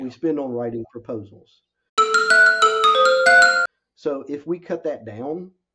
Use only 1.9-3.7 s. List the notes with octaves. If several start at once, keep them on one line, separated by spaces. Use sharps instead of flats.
A4 E6
F6
E5 F#6
F6
A4 E6
D#6
C5
F6
F5 F#6
F6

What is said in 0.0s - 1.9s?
we spend on writing proposals.